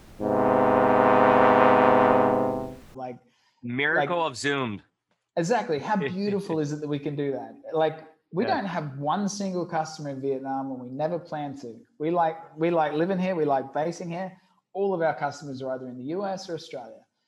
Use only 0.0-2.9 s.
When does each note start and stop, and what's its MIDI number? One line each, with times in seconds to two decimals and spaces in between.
0.21 2.81 44
0.21 2.81 48
0.21 2.81 59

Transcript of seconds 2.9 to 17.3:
Like Miracle of Zoom. exactly, how beautiful is it that we can do that? Like we Yeah. don't have one single customer in Vietnam, and we never plan to. We like we like living here. We like basing here. All of our customers are either in the US or Australia,